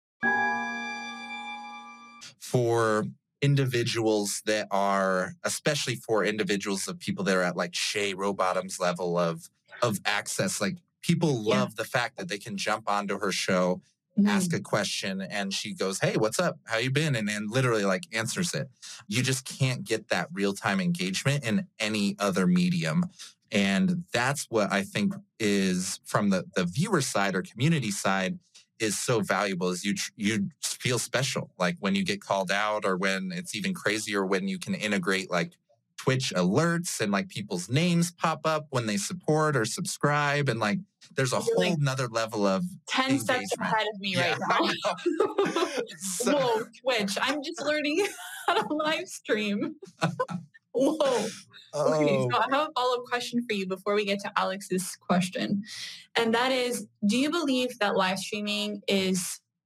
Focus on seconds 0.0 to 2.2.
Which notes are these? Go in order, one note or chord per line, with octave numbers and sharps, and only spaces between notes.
A#3 G4 G5 G#5 B5 D6 G#6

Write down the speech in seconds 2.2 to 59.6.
for individuals that are, especially for individuals of people that are at like Shay Rowbottom's level of, of access. Like people yeah. love the fact that they can jump onto her show, mm. ask a question, and she goes, Hey, what's up? How you been? And then literally like answers it. You just can't get that real time engagement in any other medium. And that's what I think is from the, the viewer side or community side is so valuable is you you feel special like when you get called out or when it's even crazier when you can integrate like twitch alerts and like people's names pop up when they support or subscribe and like there's a whole nother level of 10 engagement. steps ahead of me yeah, right now. So, whoa twitch i'm just learning how to live stream whoa Oh. Okay, so oh. I have a follow up question for you before we get to Alex's question. And that is Do you believe that live streaming is